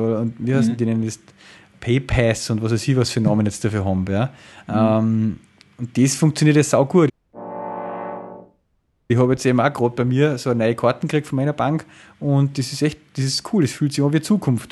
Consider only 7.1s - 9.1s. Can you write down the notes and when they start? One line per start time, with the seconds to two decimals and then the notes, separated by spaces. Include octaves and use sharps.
7.34 G#1 A#2 F3 F#3 D4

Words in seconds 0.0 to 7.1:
Und wie heißen mhm. die denn das? PayPass und was weiß ich, was für Namen jetzt dafür haben. Ja. Mhm. Ähm, und das funktioniert ja sau gut.